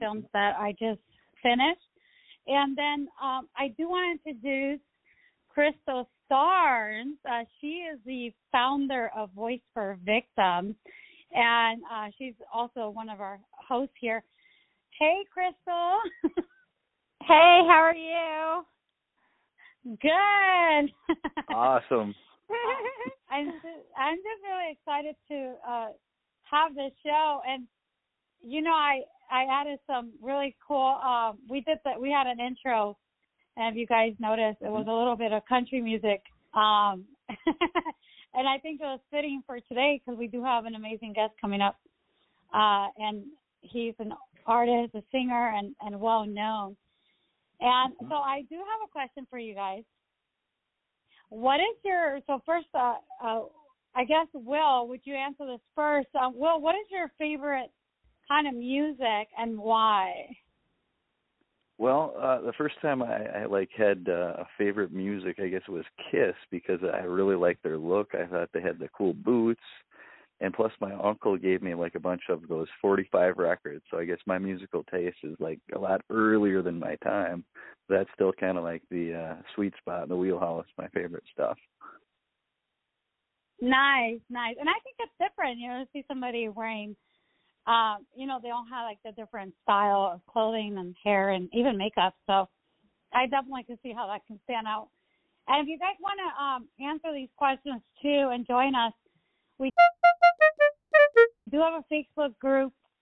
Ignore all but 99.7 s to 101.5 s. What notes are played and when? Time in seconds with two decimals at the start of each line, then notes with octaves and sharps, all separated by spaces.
99.78 F5
100.04 F5
100.23 F5
100.41 D#5
100.60 D5
100.94 D#5
100.98 D5
101.17 A#4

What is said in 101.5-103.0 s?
do have a Facebook group.